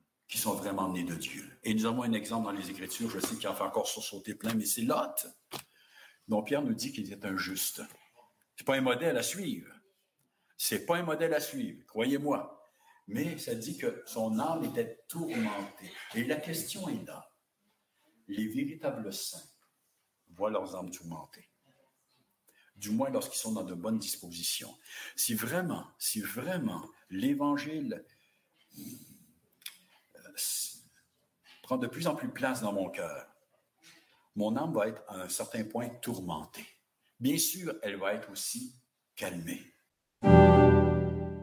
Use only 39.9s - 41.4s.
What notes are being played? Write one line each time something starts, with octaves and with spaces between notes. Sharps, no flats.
E2 B2 G3 D4 G4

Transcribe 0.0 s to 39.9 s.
qui sont vraiment nés de Dieu. Et nous avons un exemple dans les Écritures, je sais qu'il en fait encore sursauter plein, mais c'est Lot, dont Pierre nous dit qu'il est injuste. C'est pas un modèle à suivre. C'est pas un modèle à suivre, croyez-moi. Mais ça dit que son âme était tourmentée. Et la question est là. Les véritables saints voient leurs âmes tourmentées. Du moins lorsqu'ils sont dans de bonnes dispositions. Si vraiment, si vraiment l'évangile euh, prend de plus en plus place dans mon cœur, mon âme va être à un certain point tourmentée. Bien sûr, elle va être aussi calmée,